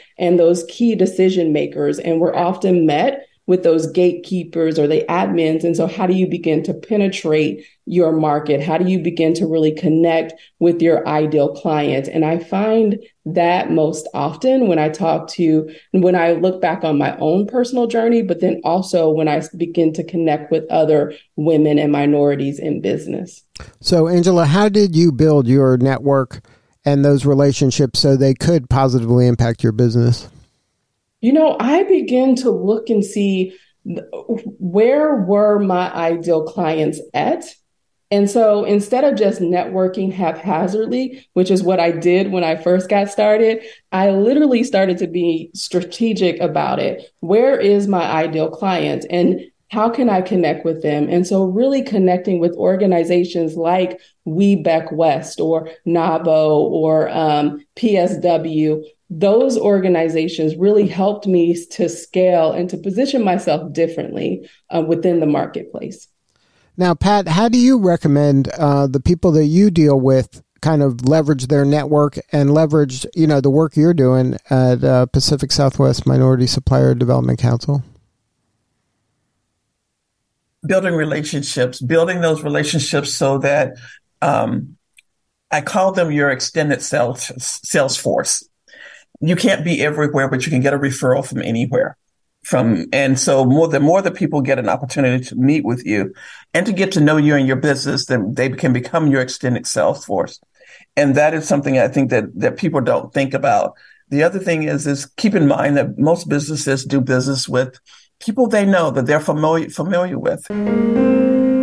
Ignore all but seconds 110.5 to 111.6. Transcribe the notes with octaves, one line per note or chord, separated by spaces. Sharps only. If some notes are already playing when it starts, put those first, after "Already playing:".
Already playing: G#3
A#3
C4